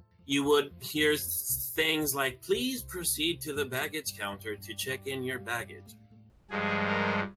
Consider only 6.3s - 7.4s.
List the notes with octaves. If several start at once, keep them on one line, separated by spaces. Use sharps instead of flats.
G2 F3 G#3 G#4
A#4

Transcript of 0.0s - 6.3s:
you would hear things like, please proceed to the baggage counter to check in your baggage.